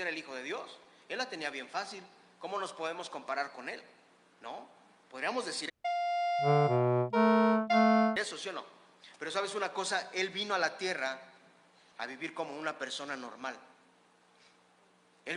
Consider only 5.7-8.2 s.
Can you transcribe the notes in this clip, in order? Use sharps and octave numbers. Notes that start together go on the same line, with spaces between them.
F5
D3
B2
A3 A#4
A3 F5